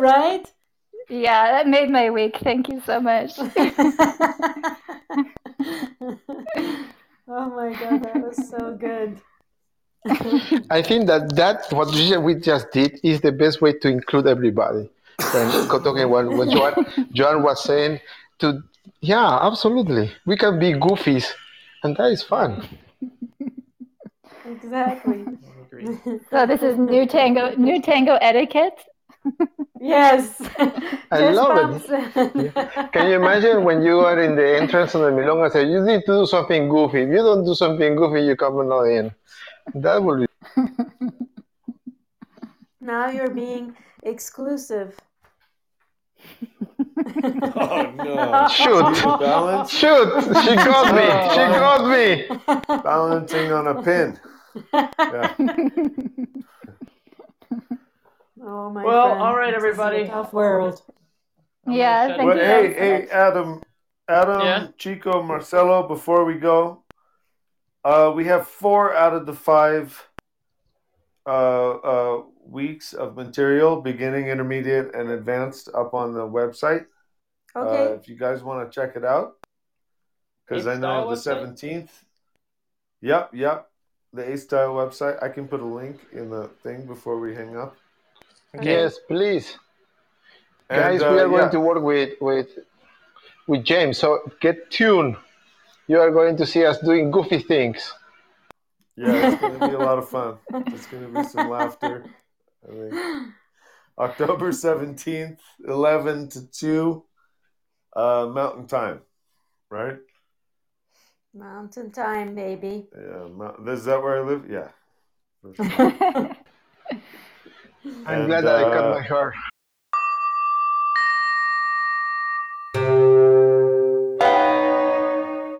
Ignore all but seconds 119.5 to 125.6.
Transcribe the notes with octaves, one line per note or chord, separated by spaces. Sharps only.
D6
A#6
C3
B3 D#4 C#5 F5 G5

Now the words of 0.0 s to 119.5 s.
right? yeah, that made my week. Thank you so much. oh my god, that was so good. I think that that what we we just did is the best way to include everybody. And talking what, what Joan, Joan was saying, to yeah, absolutely, we can be goofies, and that is fun. Exactly. So this is new tango, new tango etiquette. yes. I Just love bumps it. and- Can you imagine when you are in the entrance of the Milonga say you need to do something goofy? If you don't do something goofy, you come not in. That would be now you're being exclusive. Oh no! shoot, Balance, shoot. She got me. She got me. balancing on a pin. Yeah. Oh my god, Well, friend, all right, this is a everybody. tough world. Yeah, thank But you hey, guys hey. Adam, Adam, Yeah? Chico, Marcelo. Before we go, uh, we have four out of the five uh, uh, weeks of material, beginning, intermediate, and advanced, up on the website. Okay. Uh, if you guys want to check it out, because I know the seventeenth. Yep, yep. The A Style website. I can put a link in the thing before we hang up. Okay. Yes, please. And, Guys, uh, we are going yeah. to work with with with James. So get tuned. You are going to see us doing goofy things. Yeah, it's going to be a lot of fun. It's going to be some laughter. I think. October 17th, 11 to 2, uh, Mountain Time, right? Mountain time, baby. Yeah, Mount, is that where I live? Yeah. I'm And, glad that I cut uh, my hair.